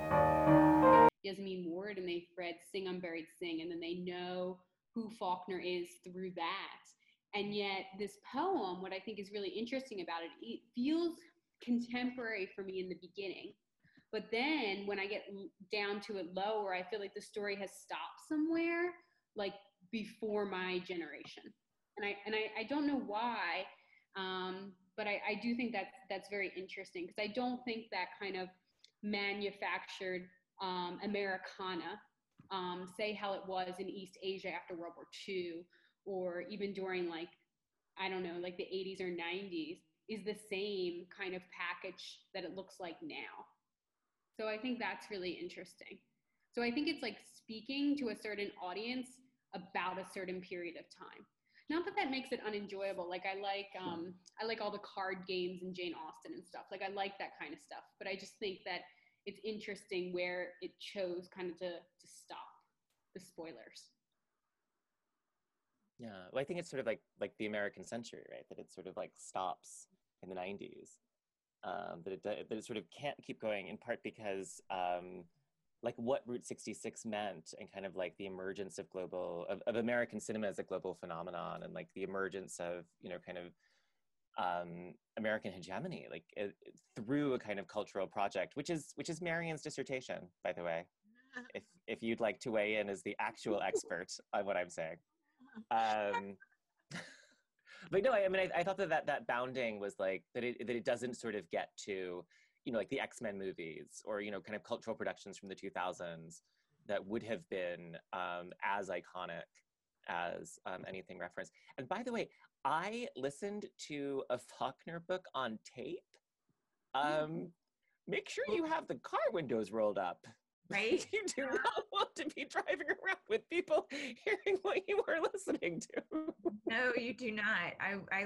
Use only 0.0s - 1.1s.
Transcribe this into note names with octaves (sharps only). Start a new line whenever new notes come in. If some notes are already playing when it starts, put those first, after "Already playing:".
Already playing: D#2 D#5
D#2 D5
D#3 D5
A#3 C5
A#4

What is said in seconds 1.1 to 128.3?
Jesmyn Ward and they've read Sing Unburied Sing, and then they know who Faulkner is through that. And yet, this poem, what I think is really interesting about it, it feels contemporary for me in the beginning. But then when I get down to it lower, I feel like the story has stopped somewhere, like before my generation. And I, and I, I don't know why, um, but I, I do think that that's very interesting because I don't think that kind of manufactured um, Americana, um, say how it was in East Asia after World War II, or even during like i don't know like the 80s or 90s is the same kind of package that it looks like now so i think that's really interesting so i think it's like speaking to a certain audience about a certain period of time. Not that that makes it unenjoyable. Like I like um, I like all the card games and Jane Austen and stuff. Like I like that kind of stuff. But I just think that it's interesting where it chose kind of to to stop the spoilers. Yeah, well, I think it's sort of like like the American century, right? That it sort of like stops in the '90s. Um, that it that it sort of can't keep going in part because um, like what Route 66 meant and kind of like the emergence of global of, of American cinema as a global phenomenon and like the emergence of you know kind of um, American hegemony like it, through a kind of cultural project, which is which is Marion's dissertation, by the way. If if you'd like to weigh in as the actual expert on what I'm saying. Um, but no, I, I mean, I, I, thought that, that that bounding was like that it that it doesn't sort of get to, you know, like the X Men movies or you know, kind of cultural productions from the 2000s that would have been um, as iconic as um, anything referenced. And by the way, I listened to a Faulkner book on tape. Um, make sure you have the car windows rolled up right? you do not want to be driving around with people hearing what you are listening to. No, you do not. I, I